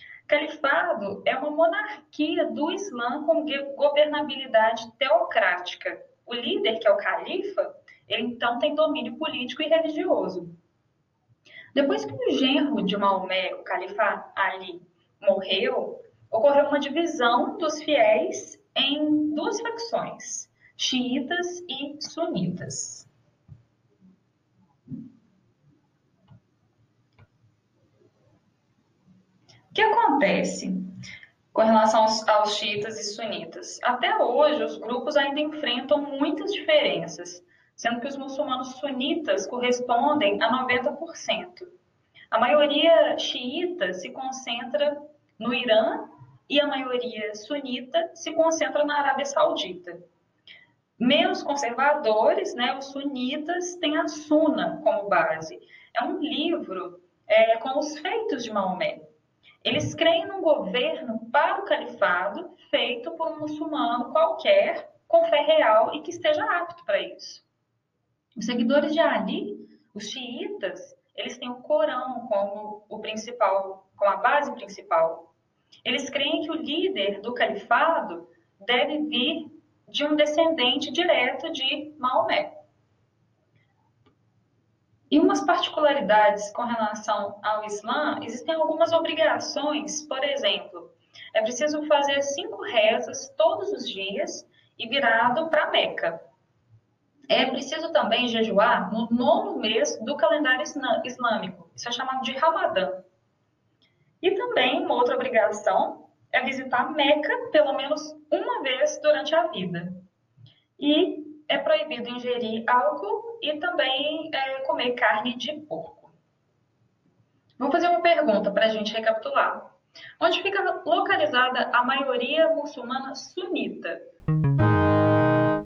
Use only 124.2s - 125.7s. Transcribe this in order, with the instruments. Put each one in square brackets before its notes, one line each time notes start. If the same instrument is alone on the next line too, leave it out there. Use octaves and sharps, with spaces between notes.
[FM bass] D#3
C#3
[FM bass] A2 [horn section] D#3 G#3 D#4
[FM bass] F#2
G#2
A2
B2